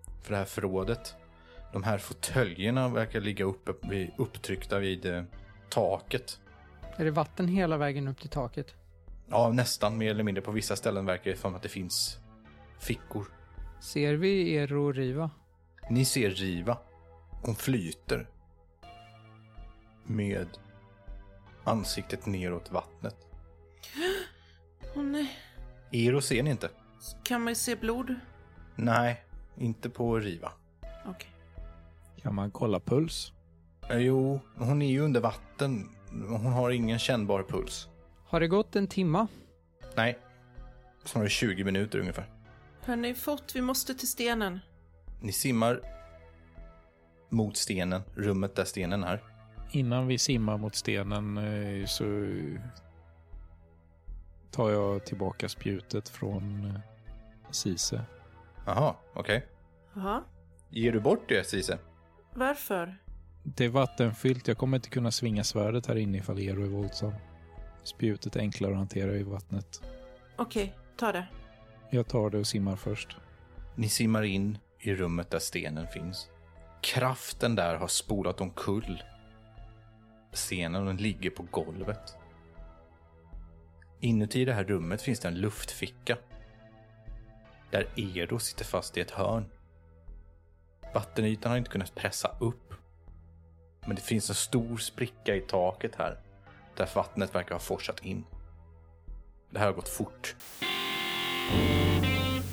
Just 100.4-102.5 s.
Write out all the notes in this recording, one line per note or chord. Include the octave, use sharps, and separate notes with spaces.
F4 G4
F#1 E2 D3
C4